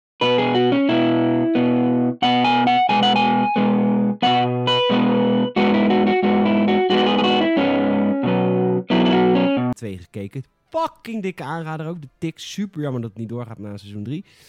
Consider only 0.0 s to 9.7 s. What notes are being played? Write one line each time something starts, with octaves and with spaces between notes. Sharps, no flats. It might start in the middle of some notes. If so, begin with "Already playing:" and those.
B2 B3 B4
G#4
F#4
C#4
B2 B3 E4
B2 B3
B2 B3 F#5
G#5
F#5
B2 G#3 B3 G#5
F#5
G#5
B2 G#3 B3
B2 G#3 B3 F#5
B4
B2 G#3 B3
G#2 G#3 B3 F#4
E4
F#4
F#4
G#2 G#3 B3 F#4
E4
F#4
G#2 G#3 B3 F#4
G#4
G#4
F#4
E4
G#2 G#3 B3 C#4
B2 F#3 B3
B2 F#3 B3 E4
E4
F#4
C#4
B2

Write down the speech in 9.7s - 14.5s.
2 gekeken. Fucking dikke aanrader ook. De Tick, super jammer dat het niet doorgaat na seizoen 3.